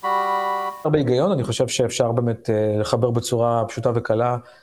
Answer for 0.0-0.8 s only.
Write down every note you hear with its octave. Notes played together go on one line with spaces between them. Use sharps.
G3 F#4 B5